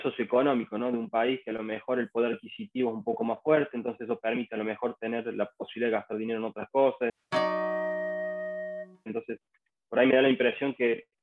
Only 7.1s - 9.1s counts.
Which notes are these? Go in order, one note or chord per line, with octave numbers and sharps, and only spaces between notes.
F#3 D#4 D5 D#5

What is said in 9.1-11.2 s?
entonces por ahí me da la impresión que